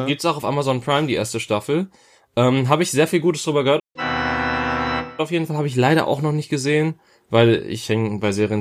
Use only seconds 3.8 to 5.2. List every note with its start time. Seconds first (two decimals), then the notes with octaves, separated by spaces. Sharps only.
3.98 D#2 B2 B3 C4 B5 E6